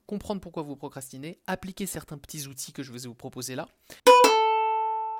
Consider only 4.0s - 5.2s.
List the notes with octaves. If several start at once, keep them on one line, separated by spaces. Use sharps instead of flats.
B4
A4